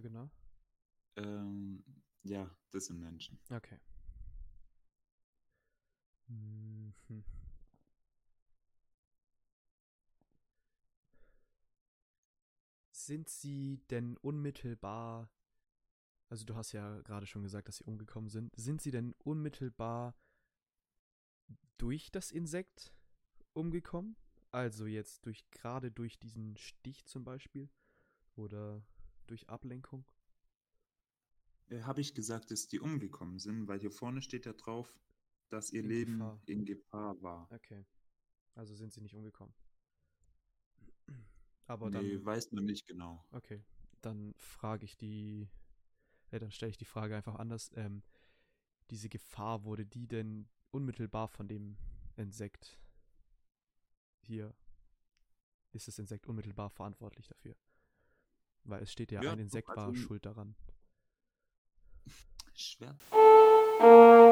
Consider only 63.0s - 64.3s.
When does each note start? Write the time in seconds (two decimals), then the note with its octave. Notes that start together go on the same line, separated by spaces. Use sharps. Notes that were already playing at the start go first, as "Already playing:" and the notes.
63.15 A4
63.81 A#3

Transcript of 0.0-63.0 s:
genau. ähm, ja, das sind Menschen. Okay. Mhm. Sind sie denn unmittelbar, also du hast ja gerade schon gesagt, dass sie umgekommen sind, sind sie denn unmittelbar durch das Insekt umgekommen? Also jetzt durch gerade durch diesen Stich zum Beispiel oder durch Ablenkung? Äh, Habe ich gesagt, dass die umgekommen sind, weil hier vorne steht ja drauf, dass ihr In Leben Gefahr. in Gefahr war. Okay. Also sind sie nicht umgekommen. Aber dann. nee, weiß man nicht genau. Okay, dann frage ich die, äh, dann stelle ich die Frage einfach anders. Ähm, diese Gefahr, wurde die denn unmittelbar von dem Insekt hier, ist das Insekt unmittelbar verantwortlich dafür? Weil es steht ja, Ja, ein Insekt war also- schuld daran. Schwer